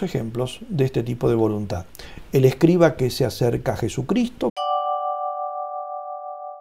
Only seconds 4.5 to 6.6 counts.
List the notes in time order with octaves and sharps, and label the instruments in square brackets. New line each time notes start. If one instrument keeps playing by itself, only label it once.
[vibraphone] D5 F#5 G5 D6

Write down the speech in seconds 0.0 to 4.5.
ejemplos de este tipo de voluntad. El escriba que se acerca a Jesucristo,